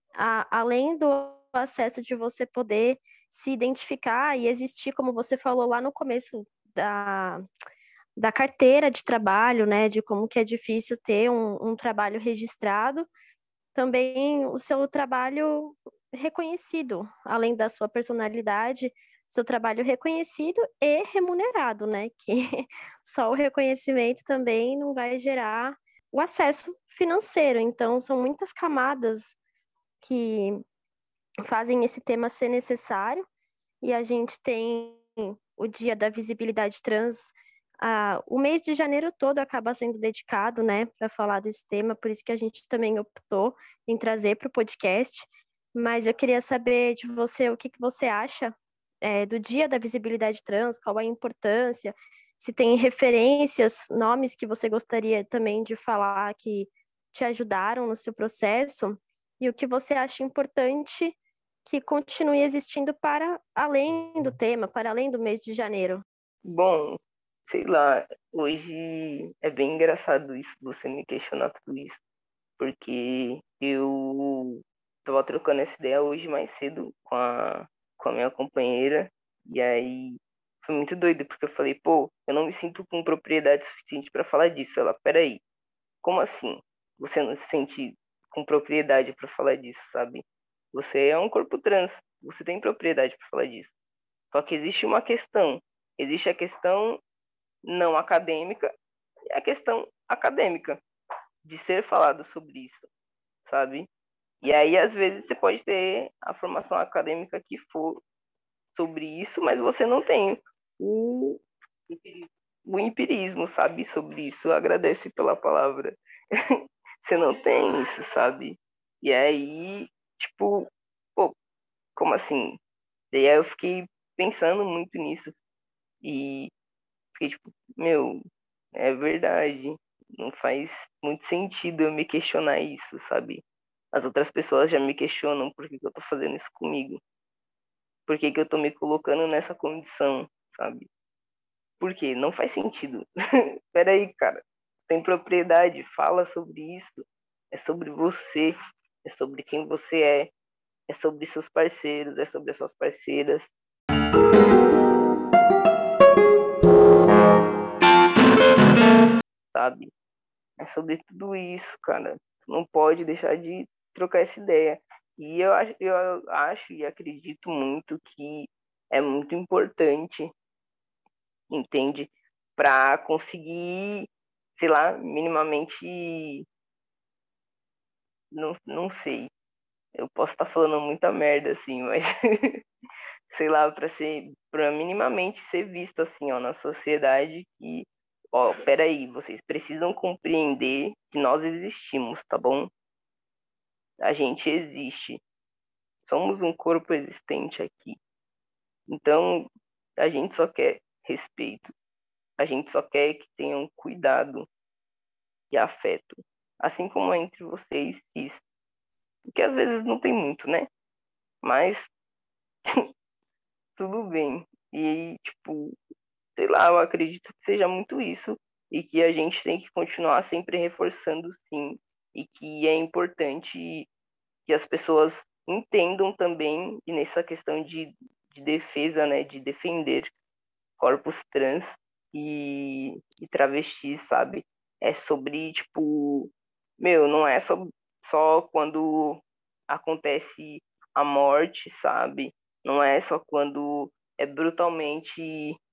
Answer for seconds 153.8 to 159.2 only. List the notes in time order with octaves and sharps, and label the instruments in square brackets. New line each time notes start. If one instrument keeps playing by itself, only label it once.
[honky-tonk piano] D2 F7
[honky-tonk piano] A2 E6 [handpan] F#3 G#4 A#4
[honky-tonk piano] G3 G#3 B3 [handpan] F5
[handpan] B3 F#4 [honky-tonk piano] G4
[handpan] D#4
[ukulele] F5
G4
E5
C#5
G#4
[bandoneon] E2 A2 D#3 [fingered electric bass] F3 [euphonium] G#4
[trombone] G#2 [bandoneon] B2 A#4 [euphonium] G#3
[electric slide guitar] F4 G5 A5
A2 F#3 B3 C4 A4
A4 C5
E2 C#3 G#3 B3 F#4
A#3 A4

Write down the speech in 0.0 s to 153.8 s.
a, além do acesso de você poder se identificar e existir, como você falou lá no começo da, da carteira de trabalho, né, de como que é difícil ter um, um trabalho registrado, também o seu trabalho reconhecido, além da sua personalidade, seu trabalho reconhecido e remunerado, né, que só o reconhecimento também não vai gerar o acesso financeiro, então são muitas camadas que fazem esse tema ser necessário, e a gente tem o Dia da Visibilidade Trans. Ah, o mês de janeiro todo acaba sendo dedicado, né, para falar desse tema, por isso que a gente também optou em trazer para o podcast. Mas eu queria saber de você o que, que você acha é, do Dia da Visibilidade Trans, qual a importância, se tem referências, nomes que você gostaria também de falar que te ajudaram no seu processo, e o que você acha importante que continue existindo para além do tema, para além do mês de janeiro? Bom, sei lá, hoje é bem engraçado isso, você me questionar tudo isso, porque eu estava trocando essa ideia hoje mais cedo com a, com a minha companheira, e aí foi muito doido, porque eu falei, pô, eu não me sinto com propriedade suficiente para falar disso. Ela, peraí, como assim? Você não se sente com propriedade para falar disso, sabe? Você é um corpo trans, você tem propriedade para falar disso. Só que existe uma questão. Existe a questão não acadêmica e a questão acadêmica de ser falado sobre isso, sabe? E aí, às vezes, você pode ter a formação acadêmica que for sobre isso, mas você não tem o, o empirismo, sabe, sobre isso. Agradece pela palavra. você não tem isso, sabe? E aí, tipo, pô, como assim? E aí eu fiquei pensando muito nisso. E fiquei tipo, meu, é verdade. Não faz muito sentido eu me questionar isso, sabe? As outras pessoas já me questionam por que, que eu tô fazendo isso comigo. Por que, que eu tô me colocando nessa condição, sabe? Porque não faz sentido. Peraí, cara. Tem propriedade, fala sobre isso. É sobre você é sobre quem você é, é sobre seus parceiros, é sobre as suas parceiras,